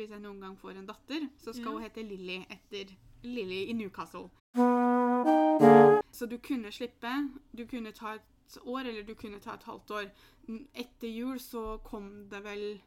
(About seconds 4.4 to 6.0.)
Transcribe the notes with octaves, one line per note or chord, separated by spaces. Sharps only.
B3
D#4 G5
D3 A#3 G#4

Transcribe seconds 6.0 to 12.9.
Så du kunne slippe. Du kunne ta et år, eller du kunne ta et halvt år. Etter jul så kom det vel